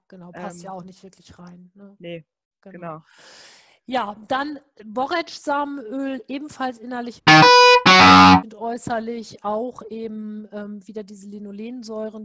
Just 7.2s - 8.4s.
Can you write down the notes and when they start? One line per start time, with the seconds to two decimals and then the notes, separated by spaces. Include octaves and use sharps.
7.28 D#3
7.42 B4
7.87 F#3
7.99 F#2